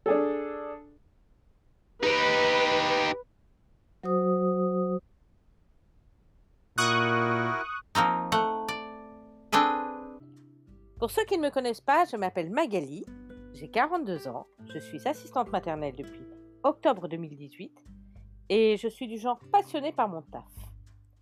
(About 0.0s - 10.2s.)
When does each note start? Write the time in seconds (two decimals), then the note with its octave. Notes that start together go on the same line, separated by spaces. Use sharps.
0.06 D4 G#4 A4
2.03 D#4 G4 B4
4.03 F#3 F#4 C5 D#6
6.78 A#2 E4 F#4 A#4 C#6 D#6 F#6
7.95 F3 A#3 C4 D#4
8.32 A3 F#5
8.68 D5
9.52 C4 D4 G#4 A4 B4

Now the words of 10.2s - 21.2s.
Pour ceux qui ne me connaissent pas, je m'appelle Magali, j'ai 42 ans, je suis assistante maternelle depuis octobre 2018 et je suis du genre passionnée par mon taf.